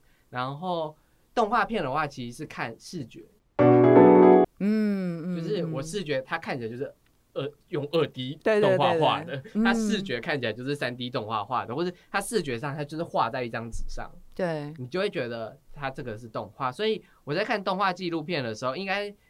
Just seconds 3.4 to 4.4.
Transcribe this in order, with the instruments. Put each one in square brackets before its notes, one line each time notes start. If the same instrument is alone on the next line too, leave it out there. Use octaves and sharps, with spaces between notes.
[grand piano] B2 [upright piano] D4 F#4
[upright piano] E4 G#4
[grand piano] F#3 B3 D4 A4
[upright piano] G#4
F#4
E4 G#4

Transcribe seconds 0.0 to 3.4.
然后动画片的话，其实是看视觉，